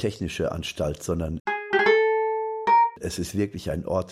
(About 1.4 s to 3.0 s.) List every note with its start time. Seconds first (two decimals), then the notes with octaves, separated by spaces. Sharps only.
1.47 G#4
1.73 G4
1.79 G#4
1.86 A4
2.67 A#4